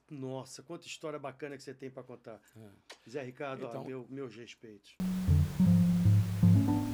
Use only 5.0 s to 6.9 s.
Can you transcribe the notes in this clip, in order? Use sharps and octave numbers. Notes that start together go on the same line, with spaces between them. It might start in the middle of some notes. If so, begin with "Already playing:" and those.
Already playing: F#3
F2 D3
F#3
G#2 F3
G#2
G#2 F3
A3 C#4
B3 D4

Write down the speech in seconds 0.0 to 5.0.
Nossa, quanta história bacana que você tem para contar. Zé Ricardo, ó, Então- meu, meus respeitos.